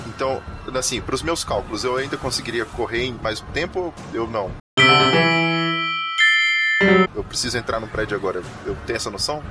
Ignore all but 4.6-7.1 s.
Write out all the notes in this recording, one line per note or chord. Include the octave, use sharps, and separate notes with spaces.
C3 E6 B6 D7 G7
D3
C3
E3
A6 C7 G7
G3
F#3